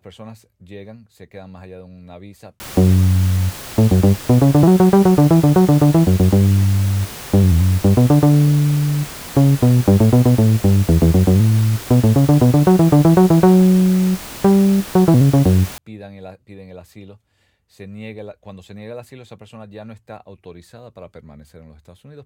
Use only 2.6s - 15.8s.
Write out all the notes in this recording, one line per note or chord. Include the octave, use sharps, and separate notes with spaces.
F#2
A2
F#2
G2
B2
C#3
D3
E3
F#3
F#3
G3
F#3
D3
E3
D3
F#3
D3
D3
E3
F#2
F#2
G2
G2
F#2
E2
F#2
G2
B2
D3
D3
C#3
B2
G2
A2
B2
B2
A2
G2
E2
E2
F#2
F#2
G2
A2
B2
A2
C#3
D3
B2
D3
F#3
E3
D3
E3
F#3
E3
F#3
G3
F#3
E3
B2
C#3
C#3
F#2